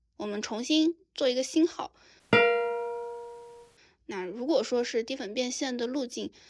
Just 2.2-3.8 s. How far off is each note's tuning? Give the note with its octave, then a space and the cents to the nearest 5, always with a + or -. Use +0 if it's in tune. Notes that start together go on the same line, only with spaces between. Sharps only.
A#4 +30 F5 -15